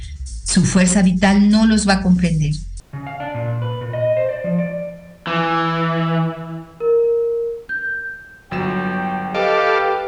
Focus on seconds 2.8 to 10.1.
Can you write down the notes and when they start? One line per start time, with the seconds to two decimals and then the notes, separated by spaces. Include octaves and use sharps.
2.93 C#3
3.07 F5
3.20 D4
3.34 A#2
3.62 B4
3.81 A#2
3.93 D#5
4.17 C5
4.29 D5
4.44 F3
4.58 D5
5.27 E3
6.80 A#4
7.69 G6
8.51 G1 F#3 G5 E7
9.34 G4 A4 B4 D#5 F5 D6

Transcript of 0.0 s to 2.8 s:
su fuerza vital no los va a comprender.